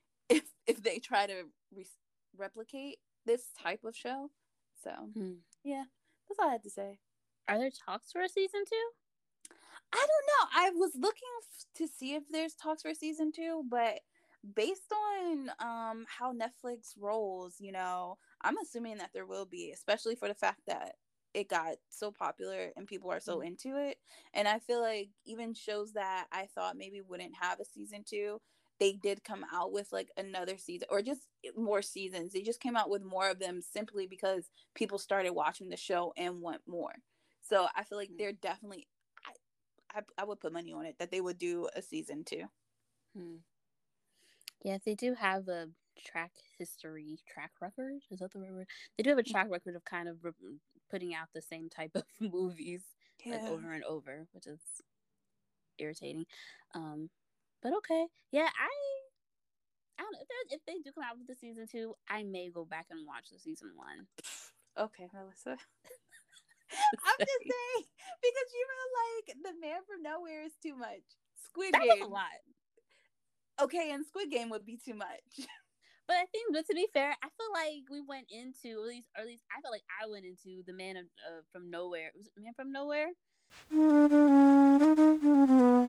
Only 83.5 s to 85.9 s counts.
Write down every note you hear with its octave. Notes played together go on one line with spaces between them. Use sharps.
D#4
D4
D4
C#4
D4
D#4
D#4
D4
C#4
C4
B3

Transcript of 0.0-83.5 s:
if if they try to re- replicate this type of show. So hmm. yeah, that's all I had to say. Are there talks for a season two? I don't know. I was looking f- to see if there's talks for season two, but based on um how Netflix rolls, you know, I'm assuming that there will be, especially for the fact that it got so popular and people are so mm-hmm. into it. And I feel like even shows that I thought maybe wouldn't have a season two they did come out with like another season or just more seasons. They just came out with more of them simply because people started watching the show and want more. So I feel like hmm. they're definitely I, I, I would put money on it that they would do a season two. Hmm. Yeah, they do have a track history track record. Is that the right word? They do have a track record of kind of re- putting out the same type of movies yeah. like over and over, which is irritating. Um, but okay, yeah, I I don't know if, if they do come out with the season two, I may go back and watch the season one. Okay, Melissa. I'm just saying because you were like the man from nowhere is too much. Squid that Game a lot. Okay, and Squid Game would be too much. But I think, but to be fair, I feel like we went into at least, or at least I feel like I went into the man of, uh, from nowhere. Was it man from nowhere?